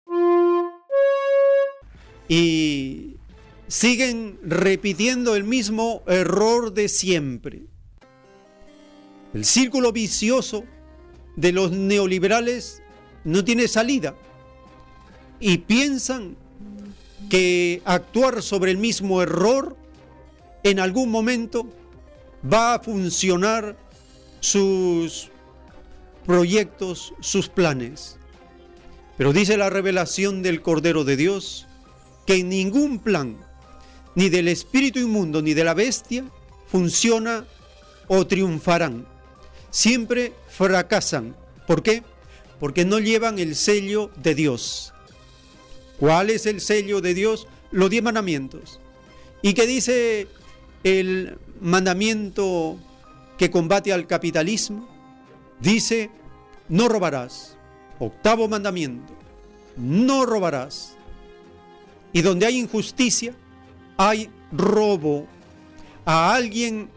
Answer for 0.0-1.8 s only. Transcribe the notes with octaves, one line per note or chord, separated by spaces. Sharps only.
F4
C#5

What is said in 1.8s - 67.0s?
y siguen repitiendo el mismo error de siempre. El círculo vicioso de los neoliberales no tiene salida y piensan que actuar sobre el mismo error en algún momento va a funcionar sus proyectos, sus planes. Pero dice la revelación del Cordero de Dios que ningún plan, ni del espíritu inmundo ni de la bestia, funciona o triunfarán siempre fracasan. ¿Por qué? Porque no llevan el sello de Dios. ¿Cuál es el sello de Dios? Los diez mandamientos. ¿Y qué dice el mandamiento que combate al capitalismo? Dice, no robarás. Octavo mandamiento, no robarás. Y donde hay injusticia, hay robo. A alguien